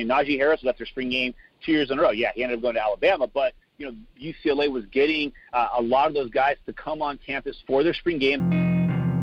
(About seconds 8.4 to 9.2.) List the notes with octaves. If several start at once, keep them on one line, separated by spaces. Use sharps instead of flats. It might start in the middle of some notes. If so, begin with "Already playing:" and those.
Already playing: F2 C3 F3
D#4
E2 C3 F3